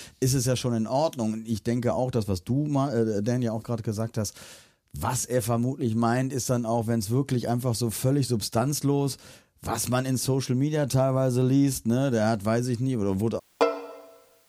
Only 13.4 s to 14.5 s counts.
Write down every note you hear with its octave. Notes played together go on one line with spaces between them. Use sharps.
A#4 C5 E5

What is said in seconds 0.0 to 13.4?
ist es ja schon in Ordnung. Ich denke auch, das, was du äh, Dan ja auch gerade gesagt hast, was er vermutlich meint, ist dann auch, wenn es wirklich einfach so völlig substanzlos was man in Social Media teilweise liest, ne, der hat, weiß ich nie, oder wurde